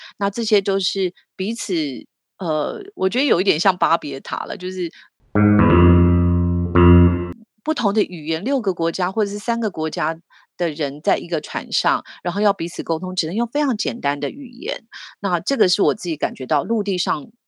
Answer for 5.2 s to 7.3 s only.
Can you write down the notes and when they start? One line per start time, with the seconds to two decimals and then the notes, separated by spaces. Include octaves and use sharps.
5.35 G#2
5.59 E2
5.70 F2
6.75 F2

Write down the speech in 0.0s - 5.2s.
那这些都是彼此。呃，我觉得有一点像巴别塔了，就是